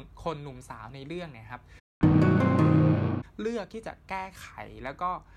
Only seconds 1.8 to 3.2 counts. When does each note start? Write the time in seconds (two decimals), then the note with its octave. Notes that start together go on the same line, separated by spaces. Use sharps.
2.03 G2 B2 D#3
2.22 F#3
2.40 C4
2.59 D#3